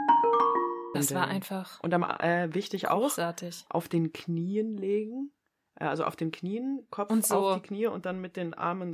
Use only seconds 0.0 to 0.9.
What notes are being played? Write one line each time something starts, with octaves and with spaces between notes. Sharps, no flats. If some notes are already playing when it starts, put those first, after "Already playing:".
Already playing: D4
A#5 C6
A#4
D6
B5 C#6
F4